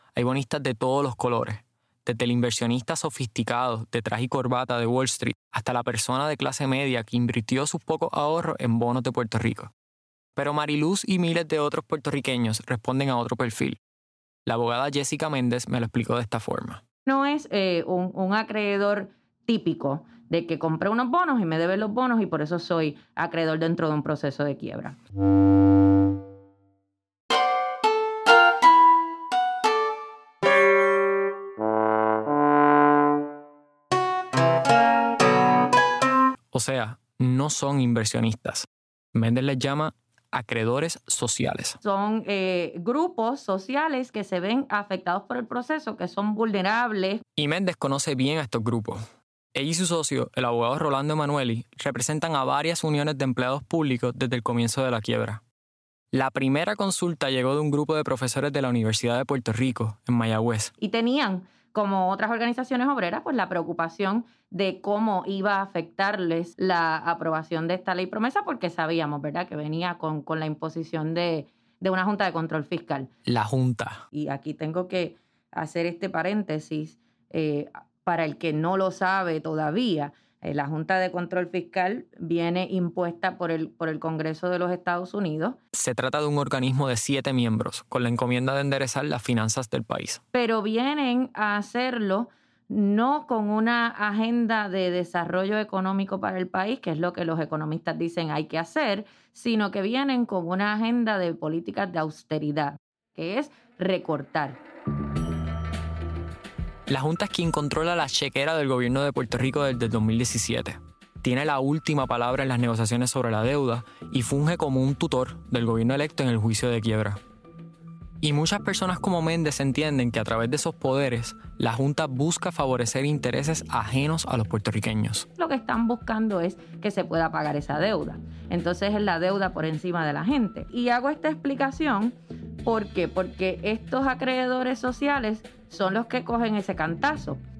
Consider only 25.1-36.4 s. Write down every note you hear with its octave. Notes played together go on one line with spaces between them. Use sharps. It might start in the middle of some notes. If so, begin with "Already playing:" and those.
G2
C5 D5 F#5 C6
A4
F4 A#4 F5 G5
E4 B5
F#5
A4 D5
G3 C#5
A2
D3
F#4
C3 E3
A#3 C#4
B2 D3 F#3 B3
B4 G#5
C4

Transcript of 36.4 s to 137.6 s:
O sea, no son inversionistas. Méndez les llama acreedores sociales. Son eh, grupos sociales que se ven afectados por el proceso, que son vulnerables. Y Méndez conoce bien a estos grupos. Ella y su socio, el abogado Rolando Emanueli, representan a varias uniones de empleados públicos desde el comienzo de la quiebra. La primera consulta llegó de un grupo de profesores de la Universidad de Puerto Rico, en Mayagüez. Y tenían, como otras organizaciones obreras, pues la preocupación de cómo iba a afectarles la aprobación de esta ley promesa, porque sabíamos, ¿verdad?, que venía con, con la imposición de, de una Junta de Control Fiscal. La Junta. Y aquí tengo que hacer este paréntesis eh, para el que no lo sabe todavía. Eh, la Junta de Control Fiscal viene impuesta por el, por el Congreso de los Estados Unidos. Se trata de un organismo de siete miembros, con la encomienda de enderezar las finanzas del país. Pero vienen a hacerlo no con una agenda de desarrollo económico para el país, que es lo que los economistas dicen hay que hacer, sino que vienen con una agenda de políticas de austeridad, que es recortar. La Junta es quien controla la chequera del gobierno de Puerto Rico desde el 2017. Tiene la última palabra en las negociaciones sobre la deuda y funge como un tutor del gobierno electo en el juicio de quiebra. Y muchas personas como Méndez entienden que a través de esos poderes, la Junta busca favorecer intereses ajenos a los puertorriqueños. Lo que están buscando es que se pueda pagar esa deuda. Entonces es la deuda por encima de la gente. Y hago esta explicación ¿por qué? Porque estos acreedores sociales son los que cogen ese cantazo.